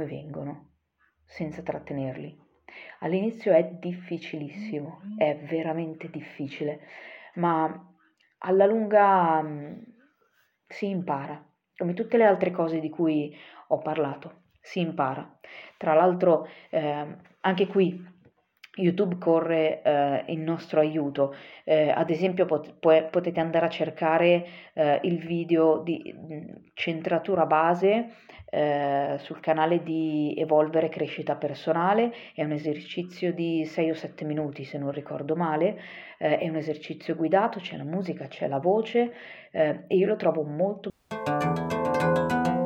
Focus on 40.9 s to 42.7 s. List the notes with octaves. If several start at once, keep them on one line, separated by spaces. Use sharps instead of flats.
A3 C5
D3
E2 D5
E4
A3 C5
D3
C5
E2 B4
E4
B3 B4
F3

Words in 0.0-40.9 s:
e vengono, senza trattenerli. All'inizio è difficilissimo, è veramente difficile, ma alla lunga mh, si impara, come tutte le altre cose di cui ho parlato, si impara. Tra l'altro, eh, anche qui YouTube corre eh, in nostro aiuto. Eh, ad esempio pot- potete andare a cercare eh, il video di centratura base eh, sul canale di Evolvere Crescita Personale. È un esercizio di 6 o 7 minuti se non ricordo male. Eh, è un esercizio guidato, c'è la musica, c'è la voce eh, e io lo trovo molto